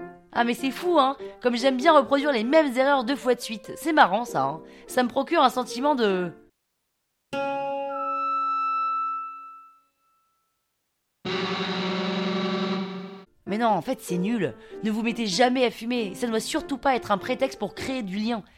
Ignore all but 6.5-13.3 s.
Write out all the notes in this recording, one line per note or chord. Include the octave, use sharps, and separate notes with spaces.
C#4
E6
F#3 G3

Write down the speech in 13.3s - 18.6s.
Mais non, en fait c'est nul. Ne vous mettez jamais à fumer. Ça ne doit surtout pas être un prétexte pour créer du lien.